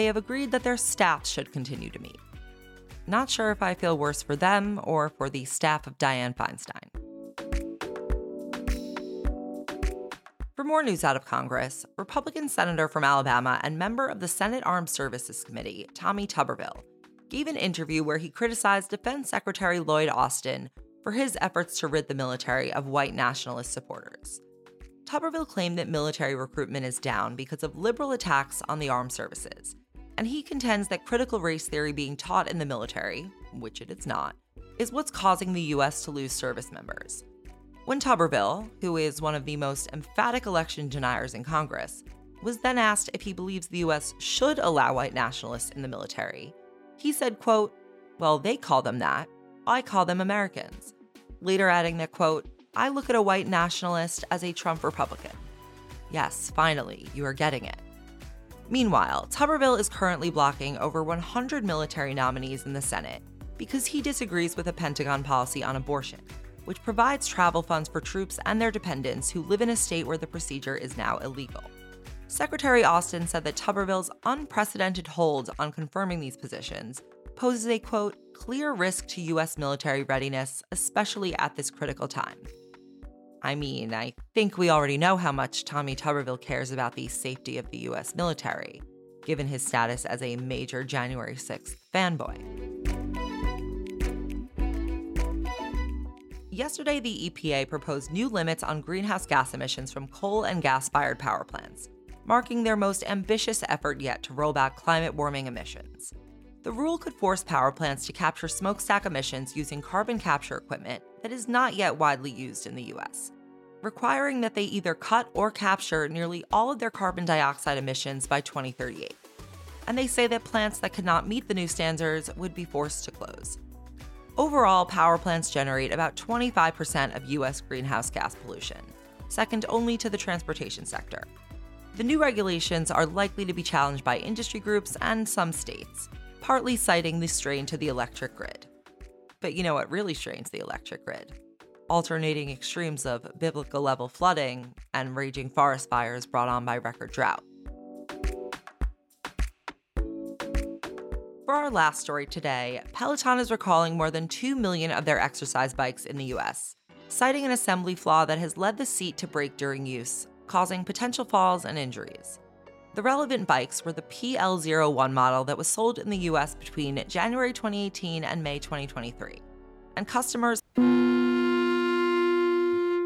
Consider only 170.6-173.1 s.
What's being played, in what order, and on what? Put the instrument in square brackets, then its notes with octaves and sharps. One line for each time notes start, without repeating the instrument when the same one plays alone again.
[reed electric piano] B3 [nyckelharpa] F4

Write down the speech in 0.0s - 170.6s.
have agreed that their staffs should continue to meet. Not sure if I feel worse for them or for the staff of Dianne Feinstein. For more news out of Congress, Republican Senator from Alabama and member of the Senate Armed Services Committee, Tommy Tuberville, gave an interview where he criticized Defense Secretary Lloyd Austin for his efforts to rid the military of white nationalist supporters. Tuberville claimed that military recruitment is down because of liberal attacks on the armed services, and he contends that critical race theory being taught in the military, which it is not, is what's causing the US to lose service members. When Tuberville, who is one of the most emphatic election deniers in Congress, was then asked if he believes the US should allow white nationalists in the military, he said, quote, Well, they call them that. I call them Americans. Later adding that, quote, I look at a white nationalist as a Trump Republican. Yes, finally, you are getting it. Meanwhile, Tuberville is currently blocking over 100 military nominees in the Senate because he disagrees with a Pentagon policy on abortion, which provides travel funds for troops and their dependents who live in a state where the procedure is now illegal. Secretary Austin said that Tuberville's unprecedented hold on confirming these positions poses a quote, clear risk to U.S. military readiness, especially at this critical time. I mean, I think we already know how much Tommy Tuberville cares about the safety of the U.S. military, given his status as a major January 6th fanboy. Yesterday, the EPA proposed new limits on greenhouse gas emissions from coal and gas fired power plants, marking their most ambitious effort yet to roll back climate warming emissions. The rule could force power plants to capture smokestack emissions using carbon capture equipment that is not yet widely used in the US, requiring that they either cut or capture nearly all of their carbon dioxide emissions by 2038. And they say that plants that could not meet the new standards would be forced to close. Overall, power plants generate about 25% of US greenhouse gas pollution, second only to the transportation sector. The new regulations are likely to be challenged by industry groups and some states, partly citing the strain to the electric grid. But you know what really strains the electric grid? Alternating extremes of biblical level flooding and raging forest fires brought on by record drought. For our last story today, Peloton is recalling more than 2 million of their exercise bikes in the US, citing an assembly flaw that has led the seat to break during use, causing potential falls and injuries. The relevant bikes were the PL01 model that was sold in the US between January 2018 and May 2023. And customers